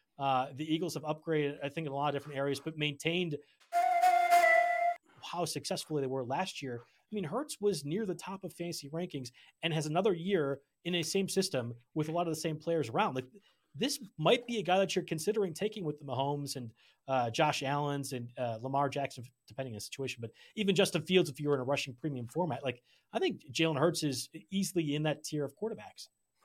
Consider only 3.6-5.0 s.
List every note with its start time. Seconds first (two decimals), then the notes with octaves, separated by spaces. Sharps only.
3.73 F5
3.83 F#5
3.92 F5
4.02 F#5
4.10 F5
4.31 F5
4.43 E5
4.55 F5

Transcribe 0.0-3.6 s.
Uh, the Eagles have upgraded, I think, in a lot of different areas, but maintained